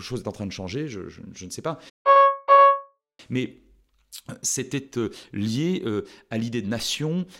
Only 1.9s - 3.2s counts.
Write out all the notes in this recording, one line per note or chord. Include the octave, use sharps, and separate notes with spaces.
C#5
C#5